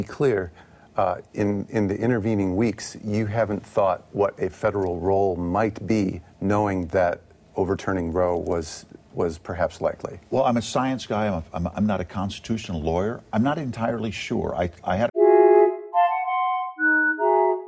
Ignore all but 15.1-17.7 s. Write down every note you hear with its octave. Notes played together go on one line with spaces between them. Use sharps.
F4 F#4 G#4 E5
F5 A5 C6
F#5
F#5 C6
D#4 F#6
F#4 G#4 E5 A#5